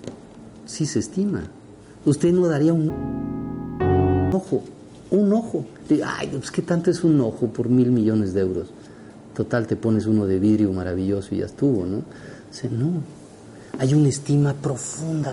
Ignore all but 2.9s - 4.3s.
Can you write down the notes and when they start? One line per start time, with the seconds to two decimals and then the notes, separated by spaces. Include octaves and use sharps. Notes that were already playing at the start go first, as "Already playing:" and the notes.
Already playing: E1 D2 C#3 E3 G#4
3.80 F#1 F#2 D3 F#4